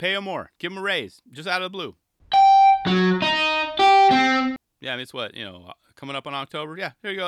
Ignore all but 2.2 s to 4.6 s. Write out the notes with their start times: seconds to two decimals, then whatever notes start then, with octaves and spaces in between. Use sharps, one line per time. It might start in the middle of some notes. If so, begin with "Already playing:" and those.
2.34 G5
2.87 F#3
3.22 D#4
3.79 G4
4.11 C4